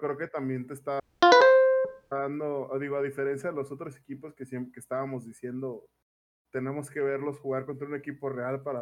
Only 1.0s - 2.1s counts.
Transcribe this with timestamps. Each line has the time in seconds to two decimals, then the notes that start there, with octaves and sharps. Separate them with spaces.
1.22 F4
1.32 B4
1.42 C5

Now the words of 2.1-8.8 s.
dando, digo, a diferencia de los otros equipos que siempre que estábamos diciendo, tenemos que verlos jugar contra un equipo real para